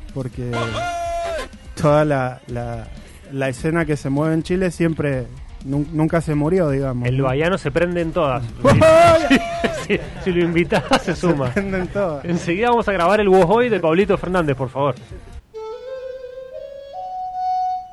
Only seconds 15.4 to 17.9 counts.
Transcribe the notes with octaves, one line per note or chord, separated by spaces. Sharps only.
A4
B4
C5
B4
C5
B4
C5
D#5
C#5
F#5
F#5